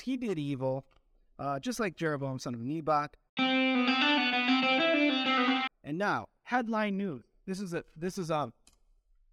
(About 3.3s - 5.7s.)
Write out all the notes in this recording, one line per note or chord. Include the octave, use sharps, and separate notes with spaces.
C4
B3
C4
D4
B3
B3
C4
C4
E4
D4
C4
C4
B3
C4